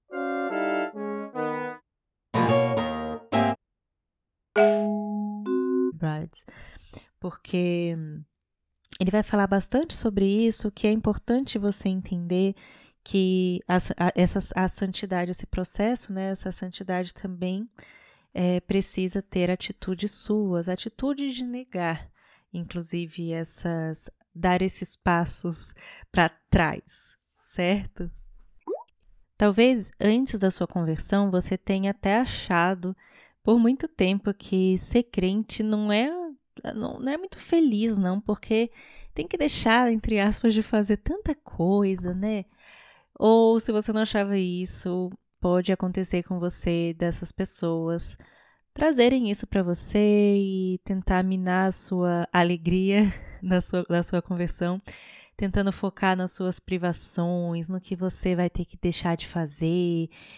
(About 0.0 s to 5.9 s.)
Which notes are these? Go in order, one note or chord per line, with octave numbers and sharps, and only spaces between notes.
C#4 F#4 C5 D5 F5
G3 D#4 E4 A4 F5
G#3 C#4
D#3 B3
B2 E3 F3 G3 G#3 A#3
B2 A#3 C#5
D#2 D#3 A#4
G#2 A#3 C4 G4 E5 G#5
G#3 G#4 E5 F#5
C4 F#4